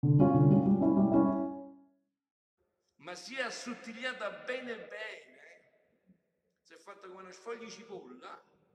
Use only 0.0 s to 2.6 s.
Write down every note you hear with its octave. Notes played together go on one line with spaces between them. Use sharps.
D3
G3 C#4 F4
D3
G3 C#4 F4
G3
C#4 E4
G3
C#4 E4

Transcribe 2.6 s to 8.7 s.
ma si è assottigliata bene bene, si è fatta come una sfoglia cipolla,